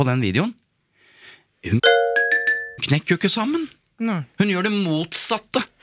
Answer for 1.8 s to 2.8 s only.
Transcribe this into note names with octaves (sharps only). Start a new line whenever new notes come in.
A#4 C#5 F5 F#6
G#6
A6
A6